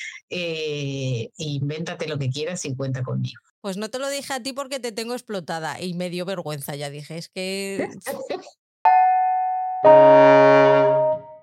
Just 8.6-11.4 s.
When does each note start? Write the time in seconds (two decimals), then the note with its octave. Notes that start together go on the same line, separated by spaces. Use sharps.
8.85 F#5 A5
9.85 C#3 D#5 A#5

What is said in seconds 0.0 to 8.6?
invéntate lo que quieras y cuenta conmigo. Pues no te lo dije a ti porque te tengo explotada y me dio vergüenza, ya dije, es que